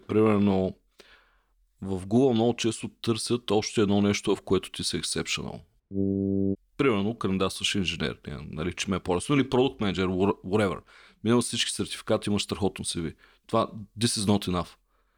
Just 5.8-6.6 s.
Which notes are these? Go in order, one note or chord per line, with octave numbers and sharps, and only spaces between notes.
G2